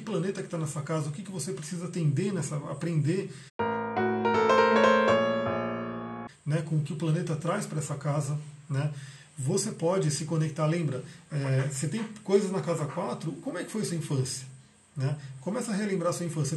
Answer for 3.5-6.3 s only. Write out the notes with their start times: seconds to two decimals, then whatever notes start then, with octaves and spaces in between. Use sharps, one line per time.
3.59 A1 A#4
3.96 A2 F#4
4.25 A#4
4.33 A1 A4
4.49 C5
4.58 A#4
4.71 A3 C#5
4.84 C5
5.08 A#1 C#5
5.46 A#1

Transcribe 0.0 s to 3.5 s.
planeta que está nessa casa, o que, que você precisa atender nessa, aprender